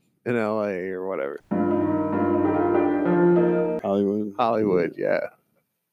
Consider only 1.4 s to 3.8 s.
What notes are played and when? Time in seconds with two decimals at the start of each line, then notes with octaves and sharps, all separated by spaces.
1.51 G2 F4
1.71 D#4
1.81 D#3
2.13 G2 F4
2.33 D#4
2.43 D#3 G4
2.54 F4
2.74 D4 G4
3.05 F3 F4
3.36 A#3 D#4